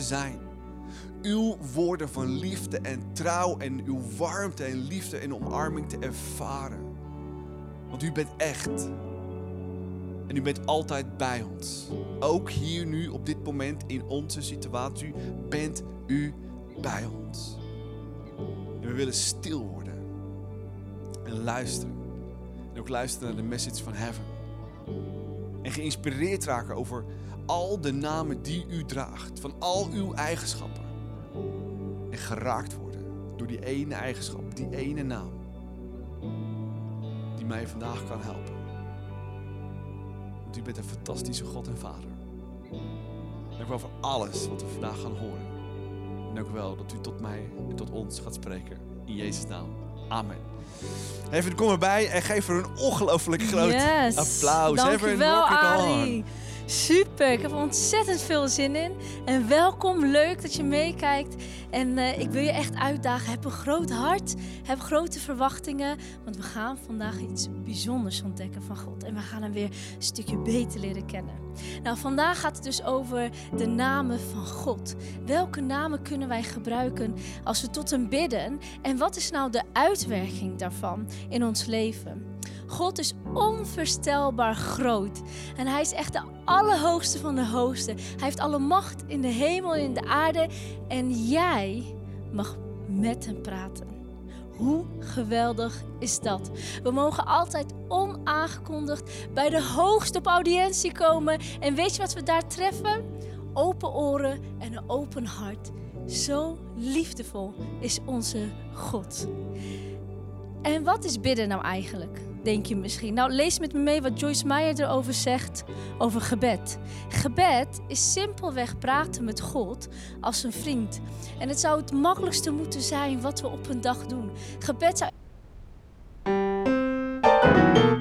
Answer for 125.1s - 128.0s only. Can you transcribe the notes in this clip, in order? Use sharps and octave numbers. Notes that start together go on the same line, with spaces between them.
G3
C4
A#4 C5 D5 D#5 G5 A5
F1 D#2 G#3 C4 B4 F#6
D#3 E3 F#3 B3 F#4
B2 A#3 A4 G7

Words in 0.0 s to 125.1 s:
zijn. Uw woorden van liefde en trouw en uw warmte en liefde en omarming te ervaren. Want u bent echt. En u bent altijd bij ons. Ook hier nu op dit moment in onze situatie bent u bij ons. En we willen stil worden. En luisteren. En ook luisteren naar de message van Heaven. En geïnspireerd raken over al de namen die u draagt. Van al uw eigenschappen. En geraakt worden door die ene eigenschap, die ene naam. Die mij vandaag kan helpen. Want u bent een fantastische God en Vader. Dank u wel voor alles wat we vandaag gaan horen. Dank u wel dat u tot mij en tot ons gaat spreken. In Jezus' naam. Amen. Even, kom erbij en geef er een ongelooflijk groot Yes. applaus. Even, rock it on. Arie. Super, ik heb er ontzettend veel zin in. En welkom, leuk dat je meekijkt. En eh, ik wil je echt uitdagen. Heb een groot hart, heb grote verwachtingen. Want we gaan vandaag iets bijzonders ontdekken van God. En we gaan hem weer een stukje beter leren kennen. Nou, vandaag gaat het dus over de namen van God. Welke namen kunnen wij gebruiken als we tot hem bidden? En wat is nou de uitwerking daarvan in ons leven? God is onvoorstelbaar groot. En hij is echt de allerhoogste van de hoogste. Hij heeft alle macht in de hemel en in de aarde. En jij mag met hem praten. Hoe geweldig is dat? We mogen altijd onaangekondigd bij de hoogste op audiëntie komen. En weet je wat we daar treffen? Open oren en een open hart. Zo liefdevol is onze God. En wat is bidden nou eigenlijk? Denk je misschien. Nou, lees met me mee wat Joyce Meyer erover zegt over gebed. Gebed is simpelweg praten met God als een vriend. En het zou het makkelijkste moeten zijn wat we op een dag doen. Gebed zou